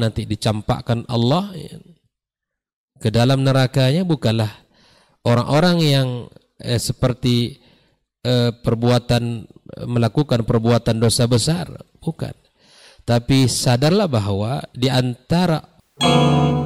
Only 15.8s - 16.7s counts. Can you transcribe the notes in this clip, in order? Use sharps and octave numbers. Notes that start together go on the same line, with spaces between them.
D#2 D3 E3 F3 B3 G#5